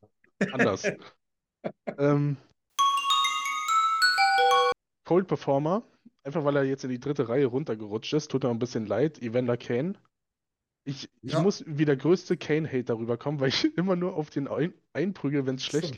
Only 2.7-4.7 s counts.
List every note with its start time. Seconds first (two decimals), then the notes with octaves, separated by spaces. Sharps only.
2.79 C#6
2.97 F7
3.10 D#6
3.25 C7
3.45 C#7
3.68 E6
4.02 F#6
4.18 G5
4.38 B4
4.51 C#6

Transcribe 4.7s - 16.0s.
Cold Performer, einfach weil er jetzt in die dritte Reihe runtergerutscht ist, tut mir ein bisschen leid. Evander Kane. Ich, ich Ja. muss wie der größte Kane-Hate rüberkommen, weil ich immer nur auf den ein einprügel, wenn es schlecht Stimmt.